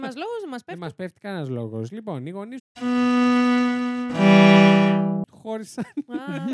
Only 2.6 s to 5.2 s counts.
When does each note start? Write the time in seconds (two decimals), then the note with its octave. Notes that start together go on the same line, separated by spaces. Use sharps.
2.81 B3
4.13 E3 G3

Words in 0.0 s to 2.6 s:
μας λόγος, δεν μας Δεν πέφτει; μας πέφτει κανένας λόγος. Λοιπόν, οι γονείς